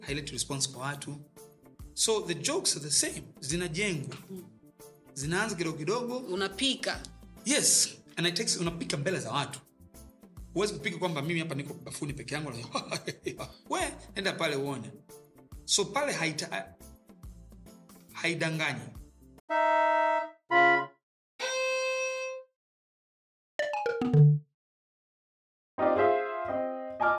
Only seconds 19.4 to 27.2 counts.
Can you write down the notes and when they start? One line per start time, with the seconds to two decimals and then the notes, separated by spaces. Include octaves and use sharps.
19.50 D#4 E5
20.51 C#3 F4 B5
21.40 C5
23.59 D5
23.73 G#5
23.86 A#4
24.01 B3
24.14 D3
25.78 C4 D#4 F4 G4 D5
25.96 F4 G#4 C5 E5 F5
26.48 C4 D#5
27.00 D#5 G#5 A5 D6 F6